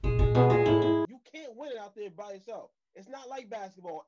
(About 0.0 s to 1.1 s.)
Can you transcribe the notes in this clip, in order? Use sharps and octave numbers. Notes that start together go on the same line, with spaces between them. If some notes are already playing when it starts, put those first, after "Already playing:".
A#2 G#3
A#2 G#3
B2 G#3
A#2 G#3
A2 E4
E4